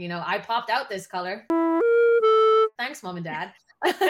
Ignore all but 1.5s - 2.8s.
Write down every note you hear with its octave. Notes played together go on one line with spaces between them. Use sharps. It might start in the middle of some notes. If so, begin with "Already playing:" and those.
Already playing: E4
A#4
A4